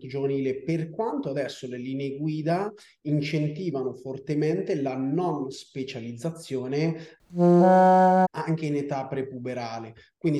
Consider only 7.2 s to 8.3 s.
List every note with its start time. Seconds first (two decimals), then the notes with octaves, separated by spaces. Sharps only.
7.33 F3
7.61 F#3